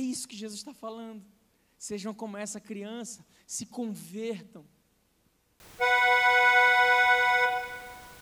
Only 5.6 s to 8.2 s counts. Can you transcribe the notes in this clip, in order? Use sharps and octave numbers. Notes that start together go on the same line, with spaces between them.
B4 F#5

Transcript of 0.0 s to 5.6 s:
isso que Jesus está falando. Sejam como essa criança, se convertam.